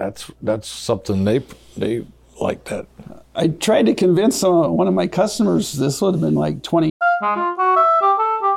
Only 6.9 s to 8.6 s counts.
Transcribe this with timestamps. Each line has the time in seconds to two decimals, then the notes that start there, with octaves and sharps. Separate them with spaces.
7.01 F5
7.22 G#3
7.36 F4
7.58 F#4
7.76 E5
8.02 G4
8.18 A4
8.42 G4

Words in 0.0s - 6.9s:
That's that's something they they like that. I tried to convince uh, one of my customers, this would have been like 20